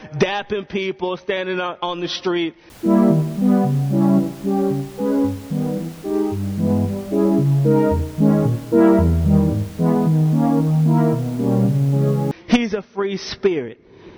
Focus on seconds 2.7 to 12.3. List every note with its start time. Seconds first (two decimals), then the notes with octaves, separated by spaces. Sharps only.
2.83 G3 A#3 E4
3.10 D#3
3.37 G3 B3
3.64 C#3
3.90 G3 C#4 E4
4.16 E3
4.43 G3 C#4 G4
4.70 C#3
4.98 G#3 C#4 G#4 B4
5.24 G2
5.50 D#3 G3 B3
5.77 E3
6.04 G#3 D#4 G4
6.31 G2
6.57 E3 G#3 B3
6.84 G3
7.11 C#4 E4 G#4
7.38 C#3
7.64 G#3 D#4 A#4
7.91 E2
8.18 D#3 G#3 C#4
8.44 A#2
8.72 G3 A#3 E4 A#4
8.98 E2
9.24 D#3 G3
9.51 G#2
9.78 E3 G#3 B3
10.05 D#3
10.32 A#3 C#4
10.59 D#3
10.85 A#3 E4 A#4
11.12 B2
11.38 G3 A#3 C#4
11.66 C#3
11.92 E3 G#3 C#4 G#4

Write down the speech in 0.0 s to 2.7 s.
dapping people, standing on, on the street.